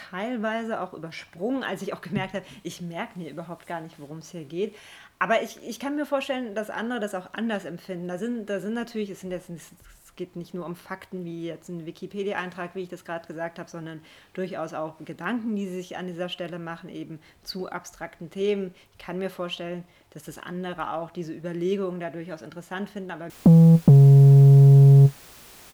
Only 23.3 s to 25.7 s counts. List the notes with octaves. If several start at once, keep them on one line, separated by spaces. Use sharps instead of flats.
E3
C#3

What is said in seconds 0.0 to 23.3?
teilweise auch übersprungen, als ich auch gemerkt habe, ich merke mir überhaupt gar nicht, worum es hier geht. Aber ich, ich kann mir vorstellen, dass andere das auch anders empfinden. Da sind, da sind natürlich, es sind jetzt geht nicht nur um Fakten wie jetzt ein Wikipedia-Eintrag, wie ich das gerade gesagt habe, sondern durchaus auch Gedanken, die sie sich an dieser Stelle machen, eben zu abstrakten Themen. Ich kann mir vorstellen, dass das andere auch diese Überlegungen da durchaus interessant finden, aber